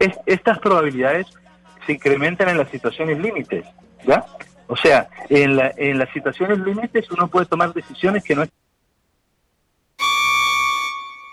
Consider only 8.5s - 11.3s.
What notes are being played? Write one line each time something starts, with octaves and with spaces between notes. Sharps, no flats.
C#6 D6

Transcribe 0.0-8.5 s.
estas probabilidades se incrementan en las situaciones límites. ¿ya? O sea, en, la, en las situaciones límites uno puede tomar decisiones que no es